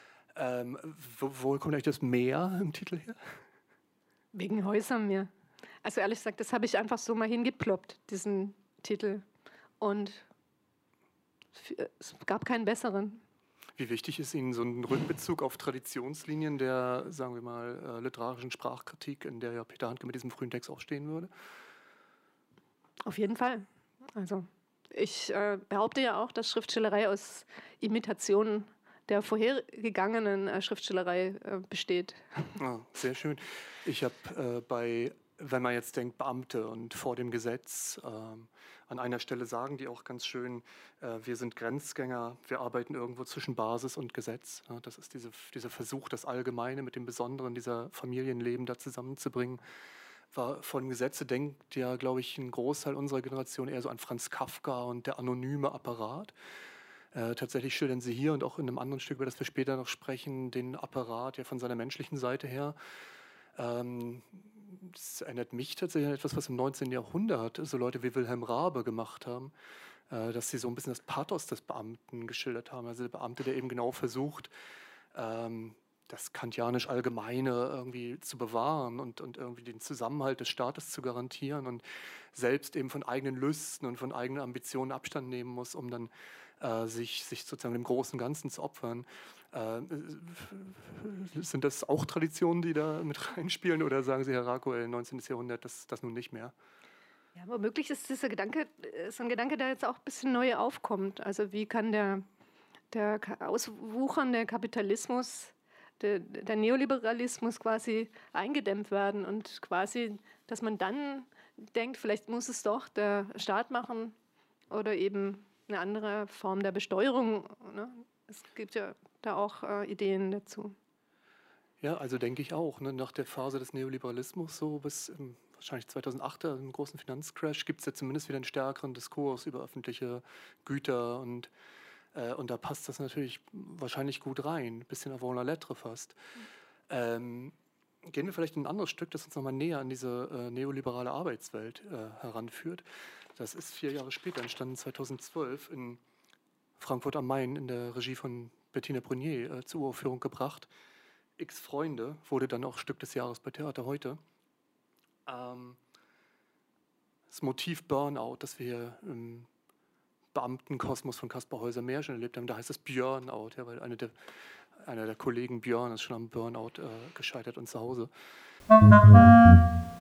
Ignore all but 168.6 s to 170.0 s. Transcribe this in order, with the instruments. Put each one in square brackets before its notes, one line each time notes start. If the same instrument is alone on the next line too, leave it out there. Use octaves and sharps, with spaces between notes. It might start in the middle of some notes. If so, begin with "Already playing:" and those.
[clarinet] A3
[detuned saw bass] G#2
[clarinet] G#3
[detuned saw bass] G#2
[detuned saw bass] G2 [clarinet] A#3
[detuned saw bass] F2